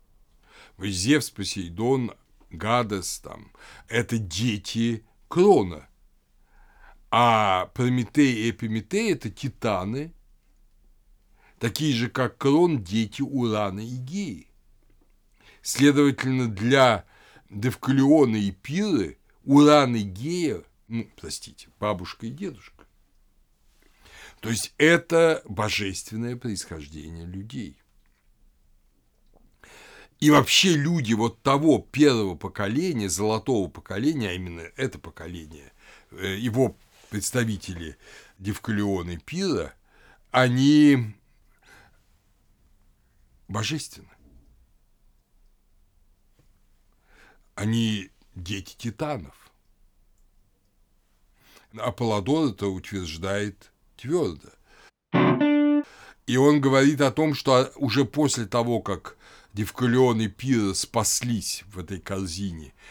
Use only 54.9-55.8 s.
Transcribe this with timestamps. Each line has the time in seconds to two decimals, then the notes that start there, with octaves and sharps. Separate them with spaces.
55.14 D#2 C3 F3 F#3 D4
55.41 D4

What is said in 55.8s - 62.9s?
И он говорит о том, что уже после того, как Девкалион и Пира спаслись в этой корзине,